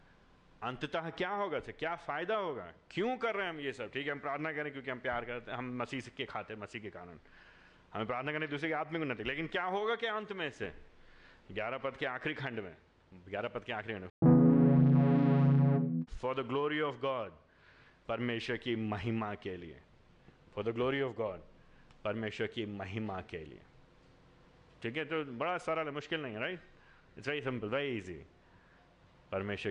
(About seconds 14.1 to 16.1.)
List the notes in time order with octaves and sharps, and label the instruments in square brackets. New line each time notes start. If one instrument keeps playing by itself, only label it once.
[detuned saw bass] C#3 [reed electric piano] E3 B3